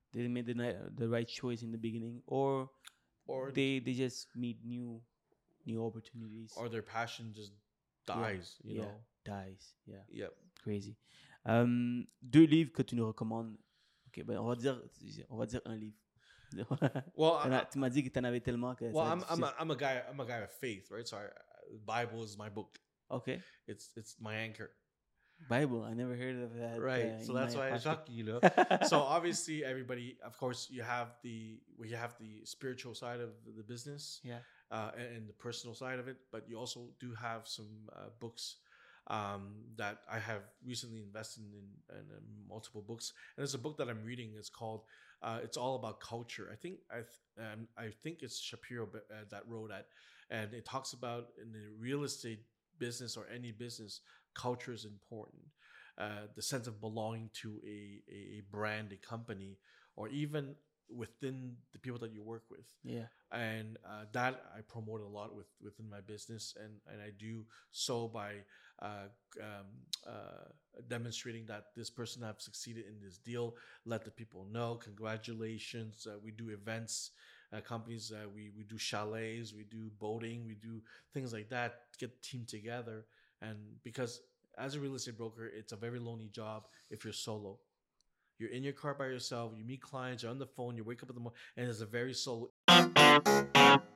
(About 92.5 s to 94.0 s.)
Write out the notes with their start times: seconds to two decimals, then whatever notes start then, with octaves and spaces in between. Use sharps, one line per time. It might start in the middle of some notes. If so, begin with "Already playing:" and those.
92.69 F3 F#3 B3 D4 F4
92.97 D3 F3 B3 F#4
93.26 C#2 C#3 G#3 C#4
93.55 G#2 C#3 F#3 B3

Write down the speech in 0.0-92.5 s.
they made the, the right choice in the beginning, or Or they, they just meet new new opportunities. or their passion just Yeah. dies, you Yeah. know. dies. Yeah, Yep. crazy. Euh, deux livres que tu nous recommandes. Ok, ben on va dire, on va dire un livre. Well, I, tu m'as dit que tu en avais tellement que. well, I'm I'm a, I'm a guy I'm a guy of faith, right? So I, Bible is my book. ok. It's it's my anchor, Bible. I never heard of that. right? uh, so that's why I pocket. shock you, know. so obviously, everybody, of course, you have the we have the spiritual side of the business, Yeah. uh, and, and the personal side of it, but you also do have some uh, books um, that I have recently invested in, in, in multiple books. And there's a book that I'm reading. It's called uh, "It's All About Culture." I think I th- um, I think it's Shapiro uh, that wrote that, and it talks about in the real estate business or any business, culture is important. Uh, the sense of belonging to a, a, brand, a company, or even within the people that you work with Yeah. and uh, that I promote a lot with within my business, and and I do so by uh, um, uh, demonstrating that this person have succeeded in this deal. Let the people know. Congratulations! Uh, we do events. Uh, companies uh, we we do chalets, we do boating, we do things like that. Get the team together, and because as a real estate broker, it's a very lonely job if you're solo. You're in your car by yourself. You meet clients. You're on the phone. You wake up in the morning, and it's a very solo.